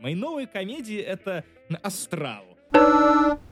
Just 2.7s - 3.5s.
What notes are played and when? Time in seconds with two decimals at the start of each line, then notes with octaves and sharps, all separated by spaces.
2.74 D4 D#4 B4 C#5 A5 E6